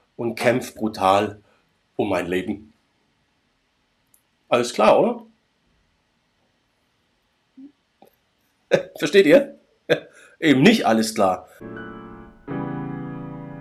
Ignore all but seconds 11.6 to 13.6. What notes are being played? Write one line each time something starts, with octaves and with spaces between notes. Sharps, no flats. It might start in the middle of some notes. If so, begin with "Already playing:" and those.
Already playing: A#2 F#3 A3 C#4 E4
F#6
C#3 E3 G3 B3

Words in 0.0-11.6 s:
und kämpf brutal um mein Leben. Alles klar, oder? Versteht ihr? Eben nicht alles klar.